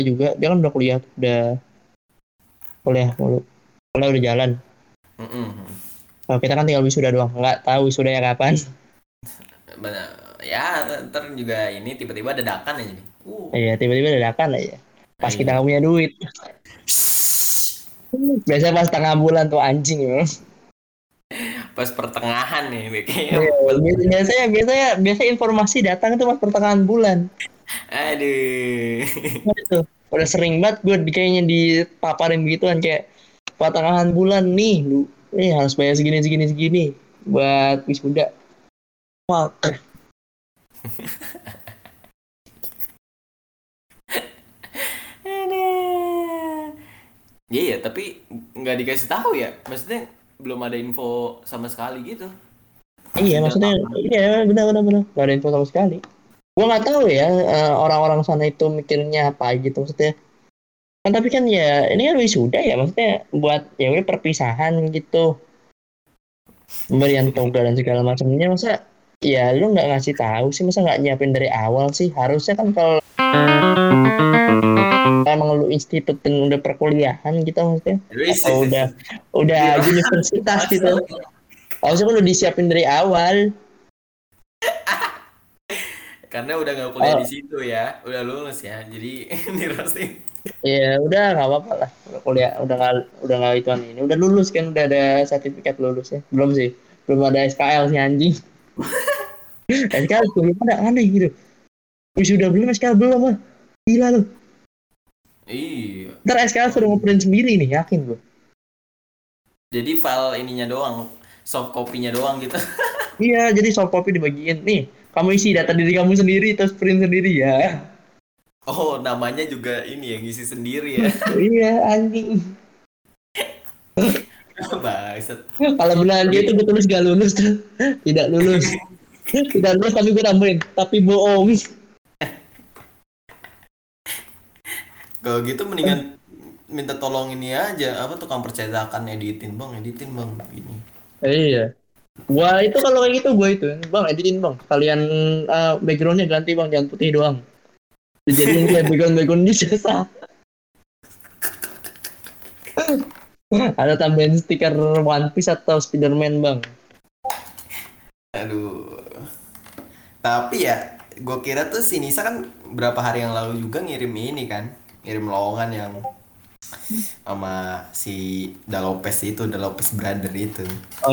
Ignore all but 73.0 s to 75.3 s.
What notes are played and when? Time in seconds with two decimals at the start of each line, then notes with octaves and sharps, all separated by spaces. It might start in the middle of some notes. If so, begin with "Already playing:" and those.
73.19 C4
73.33 D3
73.48 D#4
73.62 F#3
73.76 F#3
73.91 C3
74.05 A3
74.19 D#3
74.33 A#3
74.48 A2
74.63 A2
74.77 G3
74.91 C4
75.05 C3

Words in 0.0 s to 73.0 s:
juga. Dia kan udah kuliah, udah kuliah mulu. Kuliah udah jalan. Mm-mm. Kalau kita kan tinggal wisuda doang. Nggak tahu wisudanya kapan. Benar. Ya, ntar juga ini tiba-tiba dadakan aja nih. Uh. Iya, tiba-tiba dadakan aja. Pas Iya. kita nggak punya duit. Biasanya pas tengah bulan tuh anjing ya. Pas pertengahan nih kayaknya. Iya, Biasanya biasanya biasanya informasi datang itu pas pertengahan bulan. Aduh. itu udah sering banget gue di kayaknya dipaparin begituan kayak pertengahan bulan nih lu nih harus bayar segini segini segini buat wisuda Wah, Iya ya, tapi nggak dikasih tahu ya. Maksudnya belum ada info sama sekali gitu. iya maksudnya iya benar benar benar. Gak ada info sama sekali. Gue nggak tahu ya eh, orang-orang sana itu mikirnya apa gitu maksudnya. Kan tapi kan ya ini kan wisuda ya maksudnya buat ya udah perpisahan gitu. Pemberian toga dan segala macamnya masa ya lu nggak ngasih tahu sih masa nggak nyiapin dari awal sih? Harusnya kan kalau